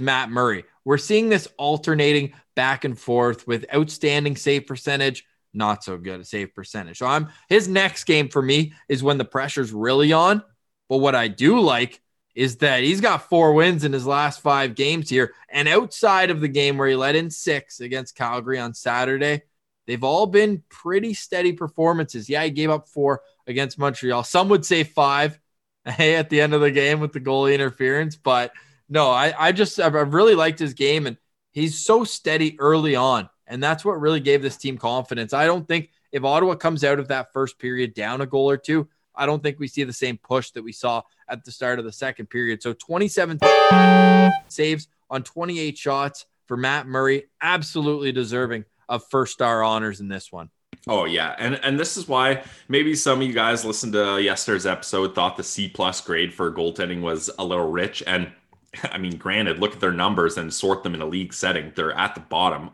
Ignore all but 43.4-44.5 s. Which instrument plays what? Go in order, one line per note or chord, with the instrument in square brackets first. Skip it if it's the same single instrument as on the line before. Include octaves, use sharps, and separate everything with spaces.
[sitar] G#4 A4 C#5 [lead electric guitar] D5 [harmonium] G5
[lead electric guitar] F#3